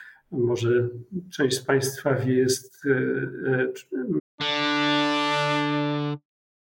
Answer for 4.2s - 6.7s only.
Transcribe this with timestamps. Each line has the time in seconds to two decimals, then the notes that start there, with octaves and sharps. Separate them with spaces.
4.41 D3 D4